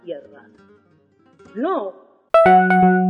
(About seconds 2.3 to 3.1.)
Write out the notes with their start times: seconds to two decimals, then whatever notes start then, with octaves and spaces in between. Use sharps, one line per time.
2.34 E5
2.46 F#3 F#5
2.70 F#5
2.82 F#3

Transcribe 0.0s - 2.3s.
tierra. No,